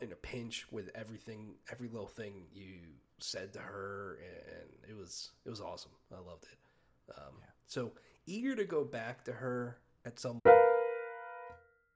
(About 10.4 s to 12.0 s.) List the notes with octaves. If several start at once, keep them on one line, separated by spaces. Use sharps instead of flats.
A#4 B4 F5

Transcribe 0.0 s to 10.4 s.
in a pinch with everything, every little thing you said to her, and it was it was awesome. I loved it. Um, So eager to go back to her at some